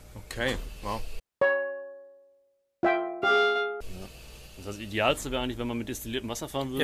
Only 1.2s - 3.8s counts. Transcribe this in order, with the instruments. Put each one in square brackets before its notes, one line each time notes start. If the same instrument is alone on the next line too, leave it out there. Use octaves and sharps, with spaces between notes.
[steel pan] C#5
F4 E5 G5
[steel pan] G4 [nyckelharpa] G#4 F5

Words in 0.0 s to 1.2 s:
Okay, wow.